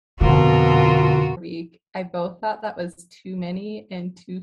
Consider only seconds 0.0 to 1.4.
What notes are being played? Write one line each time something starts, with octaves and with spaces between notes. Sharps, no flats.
F2 B2 D3 F4 F#4 A#4